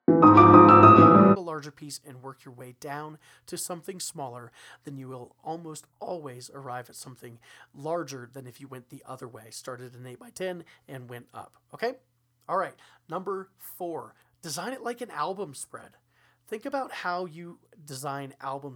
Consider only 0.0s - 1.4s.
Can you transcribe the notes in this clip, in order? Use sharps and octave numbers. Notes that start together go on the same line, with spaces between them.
E3
G#2 D#6
F3 D6
G#2 D#6
F3 E6
A2 D#6
E3
G3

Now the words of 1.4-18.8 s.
a larger piece and work your way down to something smaller, then you will almost always arrive at something larger than if you went the other way, started an 8 by 10 and went up. Okay? All right. Number four, design it like an album spread. Think about how you design album